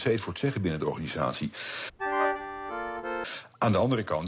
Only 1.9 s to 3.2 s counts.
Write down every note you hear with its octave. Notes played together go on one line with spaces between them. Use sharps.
D4 G4 A5
C6
D#5
D5
D4 G4 D5
A#3 F4 A4
A#3 F4 A4 C5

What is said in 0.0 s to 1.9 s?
steeds voor het zeggen binnen de organisatie.